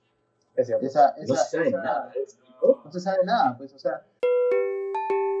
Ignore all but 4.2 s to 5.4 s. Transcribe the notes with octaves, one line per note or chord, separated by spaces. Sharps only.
B4
G4
A5
G4